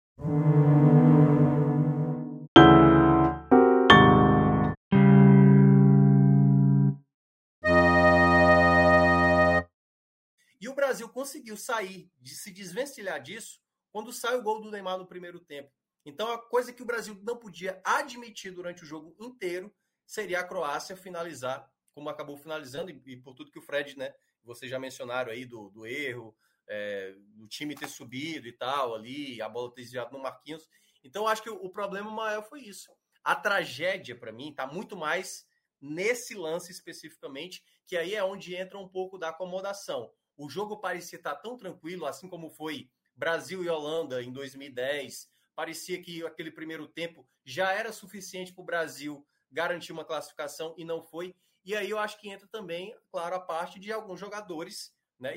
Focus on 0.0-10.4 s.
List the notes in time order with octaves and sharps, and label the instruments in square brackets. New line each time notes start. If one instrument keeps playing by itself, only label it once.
[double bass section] D3 D#3 B3
[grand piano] D2 C#3 E3 E4 G6 G7
C4 F#4 G4 A#4
D#1 G#2 C3 C#6 A6 G7
[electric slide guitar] C#3 G3
[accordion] F2 D#5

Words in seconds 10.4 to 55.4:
E o Brasil conseguiu sair, de se desvencilhar disso, quando sai o gol do Neymar no primeiro tempo. Então, a coisa que o Brasil não podia admitir durante o jogo inteiro seria a Croácia finalizar como acabou finalizando, e, por tudo que o Fred, né, vocês já mencionaram aí do, do erro, é, do time ter subido e tal ali, a bola ter desviado no Marquinhos. Então, acho que o, o problema maior foi isso. A tragédia, para mim, está muito mais nesse lance especificamente, que aí é onde entra um pouco da acomodação. O jogo parecia estar tão tranquilo, assim como foi Brasil e Holanda em 2010. Parecia que aquele primeiro tempo já era suficiente para o Brasil garantir uma classificação e não foi. E aí eu acho que entra também, claro, a parte de alguns jogadores, né?